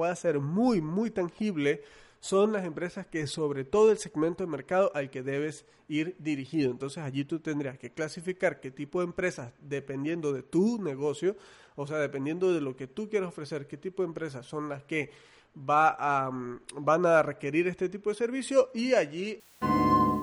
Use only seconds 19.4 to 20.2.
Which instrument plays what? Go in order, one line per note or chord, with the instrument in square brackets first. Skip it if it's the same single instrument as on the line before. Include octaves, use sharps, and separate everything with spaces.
[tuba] D2 [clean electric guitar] G#2 B3 [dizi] C6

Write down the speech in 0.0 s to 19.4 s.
pueda ser muy, muy tangible, son las empresas que sobre todo el segmento de mercado al que debes ir dirigido. Entonces allí tú tendrías que clasificar qué tipo de empresas, dependiendo de tu negocio, o sea, dependiendo de lo que tú quieras ofrecer, qué tipo de empresas son las que va mm, van a requerir este tipo de servicio y allí